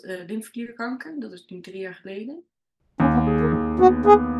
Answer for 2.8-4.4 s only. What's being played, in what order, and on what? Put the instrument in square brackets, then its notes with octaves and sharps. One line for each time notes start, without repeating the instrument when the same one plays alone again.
[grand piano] D#2 [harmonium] C#4
[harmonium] B3
[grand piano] G#4
[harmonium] D#3
[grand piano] D#2
[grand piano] B3 [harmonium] F#4
[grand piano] B3 [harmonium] G#4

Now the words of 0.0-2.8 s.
lymfeklierkanker, dat is nu drie jaar geleden.